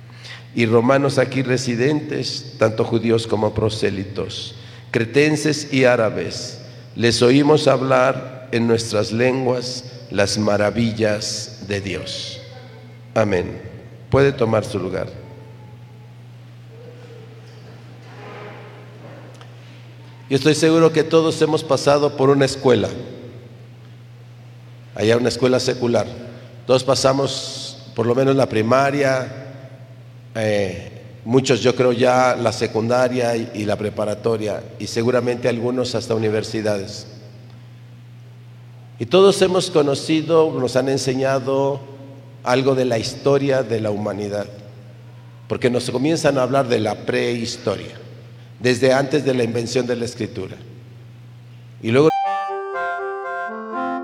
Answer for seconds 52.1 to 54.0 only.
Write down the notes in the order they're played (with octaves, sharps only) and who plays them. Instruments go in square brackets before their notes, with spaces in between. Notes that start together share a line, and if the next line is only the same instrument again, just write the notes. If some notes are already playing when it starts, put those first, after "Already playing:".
Already playing: [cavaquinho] G5
[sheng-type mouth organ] D5 A5
G4
C5 F5
G4
C5 F5
A3
C4 F4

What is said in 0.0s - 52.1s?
Y romanos aquí residentes, tanto judíos como prosélitos, cretenses y árabes, les oímos hablar en nuestras lenguas las maravillas de Dios. Amén. Puede tomar su lugar. Yo estoy seguro que todos hemos pasado por una escuela allá una escuela secular. Todos pasamos por lo menos la primaria, eh, muchos yo creo ya la secundaria y, la preparatoria, y seguramente algunos hasta universidades. Y todos hemos conocido, nos han enseñado algo de la historia de la humanidad, porque nos comienzan a hablar de la prehistoria, desde antes de la invención de la escritura. Y luego